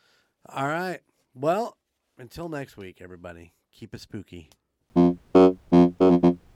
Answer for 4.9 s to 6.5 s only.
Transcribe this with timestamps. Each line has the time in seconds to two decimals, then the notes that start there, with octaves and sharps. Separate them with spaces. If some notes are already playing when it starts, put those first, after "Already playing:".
4.96 F2
5.35 F#2
5.72 F2
6.00 F#2
6.10 F2
6.23 F2